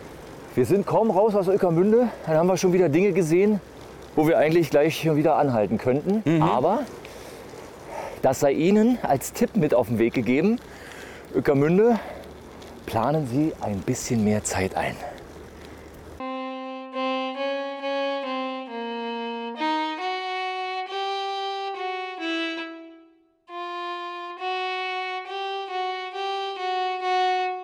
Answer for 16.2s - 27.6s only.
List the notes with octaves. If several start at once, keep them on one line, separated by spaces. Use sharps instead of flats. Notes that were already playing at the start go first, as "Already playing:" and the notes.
Already playing: C4
C4
C#4
C#4
C4
A#3
D#4
F#4
G4
F#4
E4
F4
F#4
G4
F#4
G4
F#4
F#4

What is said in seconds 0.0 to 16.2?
wir sind kaum raus aus Öckermünde. Dann haben wir schon wieder Dinge gesehen, wo wir eigentlich gleich wieder anhalten könnten. Aber das sei Ihnen als Tipp mit auf den Weg gegeben. Öckermünde, planen Sie ein bisschen mehr Zeit ein.